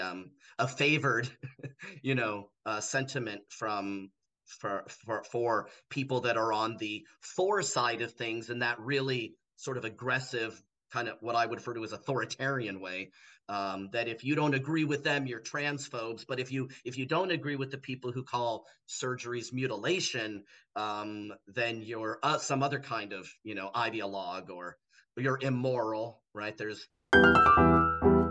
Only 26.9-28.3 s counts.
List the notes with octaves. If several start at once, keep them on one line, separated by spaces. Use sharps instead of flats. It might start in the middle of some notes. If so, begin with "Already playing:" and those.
E2 E3 G3 G6
F6
E6
D6
E2 E3 G3
E2 E3 G3